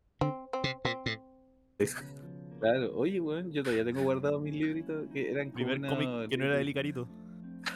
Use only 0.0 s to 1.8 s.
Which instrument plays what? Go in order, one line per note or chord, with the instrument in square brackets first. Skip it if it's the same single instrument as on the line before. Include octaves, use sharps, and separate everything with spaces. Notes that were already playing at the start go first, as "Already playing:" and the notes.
[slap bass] D3 [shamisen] C4
[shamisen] C4
[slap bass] C3
[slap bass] A#2 [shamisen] C4
[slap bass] A2